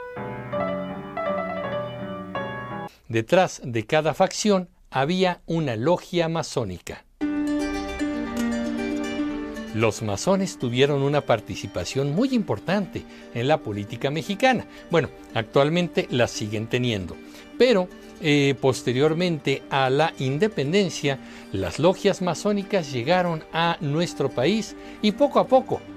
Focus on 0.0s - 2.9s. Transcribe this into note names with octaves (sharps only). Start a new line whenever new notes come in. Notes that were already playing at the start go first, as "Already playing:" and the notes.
Already playing: B4
C#2 B2 G3
F#2 C#3 F#3 D5 E5
D5
D2 D3 G3
E5
G2 F#3 D5
E5
E5
D5
E2 B2 G3 C#5
D5
G2 F#3
C#2 B2 G3 C#5
E3 G3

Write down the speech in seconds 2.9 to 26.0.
Detrás de cada facción había una logia masónica. Los masones tuvieron una participación muy importante en la política mexicana. Bueno, actualmente la siguen teniendo. Pero eh, posteriormente a la independencia, las logias masónicas llegaron a nuestro país y poco a poco